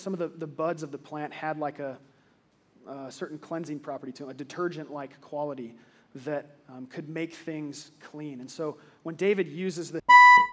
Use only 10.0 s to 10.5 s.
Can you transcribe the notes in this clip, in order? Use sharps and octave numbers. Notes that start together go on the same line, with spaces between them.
B5